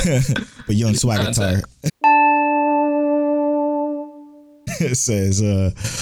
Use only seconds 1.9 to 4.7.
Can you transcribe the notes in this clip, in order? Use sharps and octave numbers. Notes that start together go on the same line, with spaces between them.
D4 A5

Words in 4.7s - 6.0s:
says, uh,